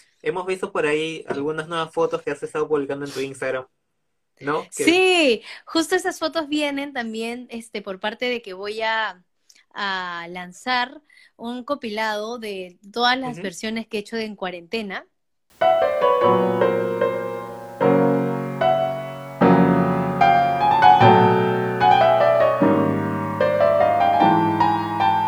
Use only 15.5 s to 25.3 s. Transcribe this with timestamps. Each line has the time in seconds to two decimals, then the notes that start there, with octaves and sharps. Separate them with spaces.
15.61 E5 F#5
15.82 C5 D5
16.01 B4 C#5
16.21 A#2 F#3 B3 B4 C#5
16.61 A#4 C5
17.01 A#4 C5
17.81 C#3 F#3 A#3 C#4 A#4 C5
18.61 E5 F#5
19.41 F2 C#3 F#3 A#3
20.21 F5 G5
20.61 G#5
20.71 A5
20.82 F#5 G#5
21.00 B2 F#3 A3 G5 A5
21.81 F#5 G#5
21.91 G5
22.01 E5 F#5
22.20 D5 E5
22.40 C#5 D#5
22.60 G#2 D#3 G3 A#3 C#4
23.40 C5 D5
23.60 D5 E5
23.80 D#5 F5
24.00 F5 G5
24.13 G#5
24.20 G#2 E3 G#3 G5 A5
24.60 G#5 A#5
25.00 G5 A5